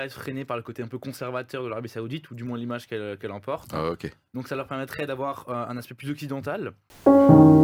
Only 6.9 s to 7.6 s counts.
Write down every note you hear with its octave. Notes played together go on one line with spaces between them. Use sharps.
C#4
D#3